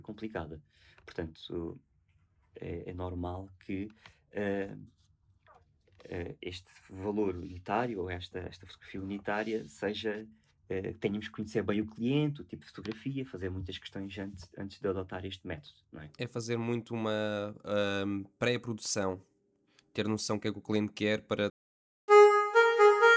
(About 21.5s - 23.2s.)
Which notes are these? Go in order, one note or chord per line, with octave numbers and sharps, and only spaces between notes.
G#4
A#4
G#4
A#4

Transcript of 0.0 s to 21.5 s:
complicada. Portanto, é, é normal que uh, este valor unitário ou esta, esta fotografia unitária seja uh, tenhamos que conhecer bem o cliente, o tipo de fotografia, fazer muitas questões antes, antes de adotar este método. É? é fazer muito uma um, pré-produção, ter noção do que é que o cliente quer para